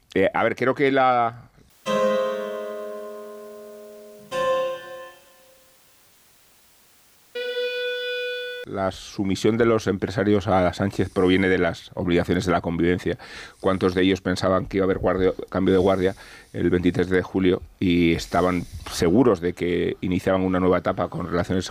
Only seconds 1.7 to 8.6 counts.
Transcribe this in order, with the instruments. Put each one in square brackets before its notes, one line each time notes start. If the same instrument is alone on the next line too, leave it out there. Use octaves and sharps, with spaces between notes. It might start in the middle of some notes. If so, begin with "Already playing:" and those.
[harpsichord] G#3 A3 D#4 C5 C#5 E5
C#4 F4 C5 F#5 A5
[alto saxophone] B4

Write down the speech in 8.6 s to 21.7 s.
sumisión de los empresarios a Sánchez proviene de las obligaciones de la convivencia. ¿Cuántos de ellos pensaban que iba a haber cambio de guardia el 23 de julio y estaban seguros de que iniciaban una nueva etapa con relaciones